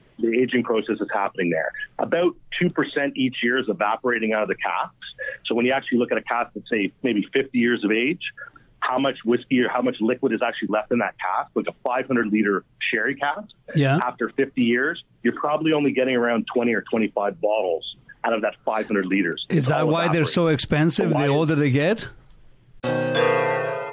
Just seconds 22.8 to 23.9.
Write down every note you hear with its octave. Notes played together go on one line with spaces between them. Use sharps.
B2 D#3 C#4 C5
A2 C#3 A#4 B4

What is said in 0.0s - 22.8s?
the aging process is happening there. About 2% each year is evaporating out of the casks. So when you actually look at a cask that's, say, maybe 50 years of age, how much whiskey or how much liquid is actually left in that cask, like a 500 liter sherry cask, Yeah. after 50 years, you're probably only getting around 20 or 25 bottles out of that 500 liters. Is that why they're so expensive So the older they get?